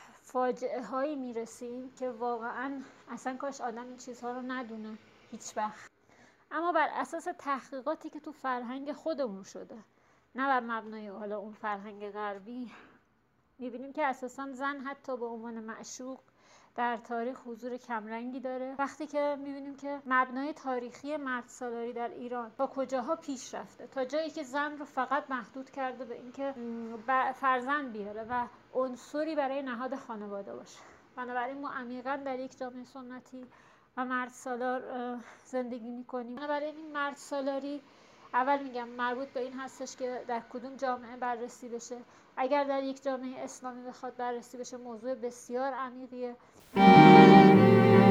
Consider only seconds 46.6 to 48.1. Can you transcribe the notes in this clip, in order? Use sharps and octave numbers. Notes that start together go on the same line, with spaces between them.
G3 A3 C4 G4 A#4
F#3
D#3
F#3
G3
F#3
A#2 A3 C4 G4
G3